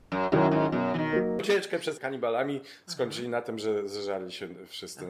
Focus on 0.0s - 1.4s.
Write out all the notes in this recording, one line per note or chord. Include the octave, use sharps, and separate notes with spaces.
F#2
F#2 D#3 F#3 C#4 E4
G#2
F#2 B2
E3
D#3
F#3 A#3